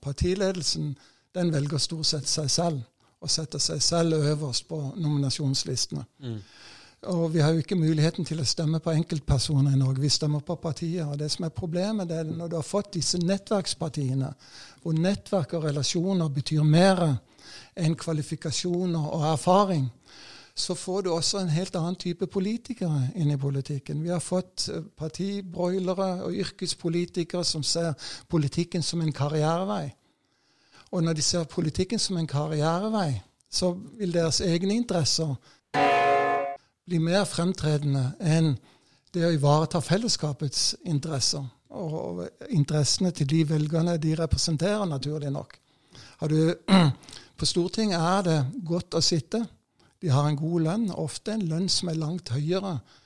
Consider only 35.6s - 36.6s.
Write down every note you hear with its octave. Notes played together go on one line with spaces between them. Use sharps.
A#2 C#3 B3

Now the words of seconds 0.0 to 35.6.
Partiledelsen den velger stort sett seg selv, og setter seg selv øverst på nominasjonslistene. Mm. Og vi har jo ikke muligheten til å stemme på enkeltpersoner i Norge. Vi stemmer på partier. Og det som er problemet, det er når du har fått disse nettverkspartiene, hvor nettverk og relasjoner betyr mer enn kvalifikasjoner og erfaring, så får du også en helt annen type politikere inn i politikken. Vi har fått eh, partibroilere og yrkespolitikere som ser politikken som en karrierevei. Og når de ser politikken som en karrierevei, så vil deres egne interesser